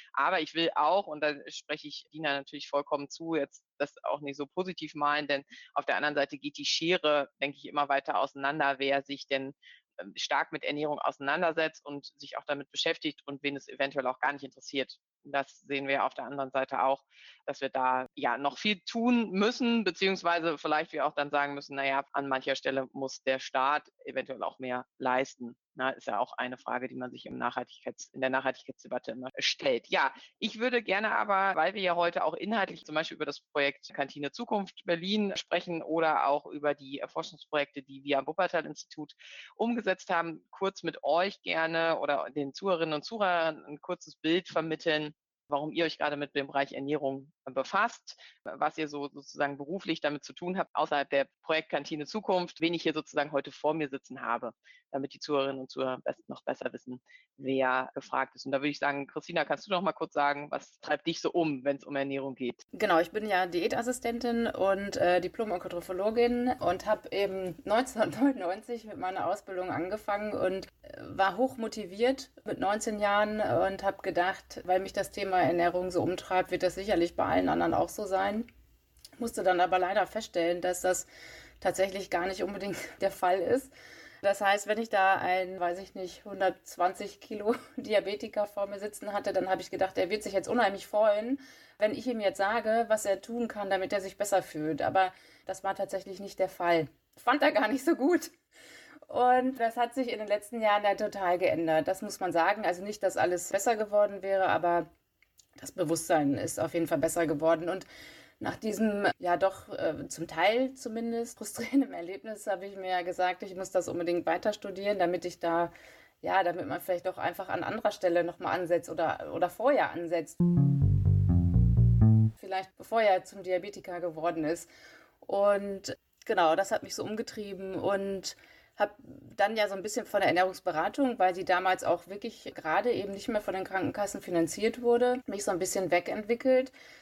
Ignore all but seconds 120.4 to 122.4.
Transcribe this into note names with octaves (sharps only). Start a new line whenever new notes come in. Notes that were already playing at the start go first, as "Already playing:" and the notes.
Already playing: F3
C#3
G1
G1
F2
A#1
A#1
A2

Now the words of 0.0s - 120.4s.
Aber ich will auch, und da spreche ich Dina natürlich vollkommen zu, jetzt das auch nicht so positiv malen, denn auf der anderen Seite geht die Schere, denke ich, immer weiter auseinander, wer sich denn ähm, stark mit Ernährung auseinandersetzt und sich auch damit beschäftigt und wen es eventuell auch gar nicht interessiert. Das sehen wir auf der anderen Seite auch, dass wir da ja noch viel tun müssen, beziehungsweise vielleicht wir auch dann sagen müssen, naja, an mancher Stelle muss der Staat eventuell auch mehr leisten. Na, ist ja auch eine Frage, die man sich im Nachhaltigkeits, in der Nachhaltigkeitsdebatte immer stellt. Ja, ich würde gerne aber, weil wir ja heute auch inhaltlich zum Beispiel über das Projekt Kantine Zukunft Berlin sprechen oder auch über die Forschungsprojekte, die wir am Wuppertal-Institut umgesetzt haben, kurz mit euch gerne oder den Zuhörerinnen und Zuhörern ein kurzes Bild vermitteln, warum ihr euch gerade mit dem Bereich Ernährung befasst, was ihr so sozusagen beruflich damit zu tun habt, außerhalb der Projektkantine Zukunft, wen ich hier sozusagen heute vor mir sitzen habe, damit die Zuhörerinnen und Zuhörer noch besser wissen, wer gefragt ist. Und da würde ich sagen, Christina, kannst du noch mal kurz sagen, was treibt dich so um, wenn es um Ernährung geht? Genau, ich bin ja Diätassistentin und äh, Diplom-Ökotrophologin und habe eben 1999 mit meiner Ausbildung angefangen und äh, war hoch motiviert mit 19 Jahren und habe gedacht, weil mich das Thema Ernährung so umtreibt, wird das sicherlich bei allen anderen auch so sein. Musste dann aber leider feststellen, dass das tatsächlich gar nicht unbedingt der Fall ist. Das heißt, wenn ich da einen, weiß ich nicht, 120 Kilo Diabetiker vor mir sitzen hatte, dann habe ich gedacht, er wird sich jetzt unheimlich freuen, wenn ich ihm jetzt sage, was er tun kann, damit er sich besser fühlt. Aber das war tatsächlich nicht der Fall. Fand er gar nicht so gut. Und das hat sich in den letzten Jahren ja total geändert. Das muss man sagen. Also nicht, dass alles besser geworden wäre, aber das Bewusstsein ist auf jeden Fall besser geworden. Und nach diesem, ja doch äh, zum Teil zumindest frustrierenden Erlebnis habe ich mir ja gesagt, ich muss das unbedingt weiter studieren, damit ich da, ja, damit man vielleicht auch einfach an anderer Stelle nochmal ansetzt oder, oder vorher ansetzt,